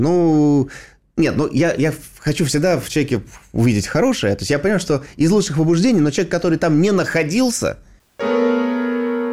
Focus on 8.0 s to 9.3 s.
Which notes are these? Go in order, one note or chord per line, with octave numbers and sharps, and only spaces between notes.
A3 B3 G#4 A#4 C#5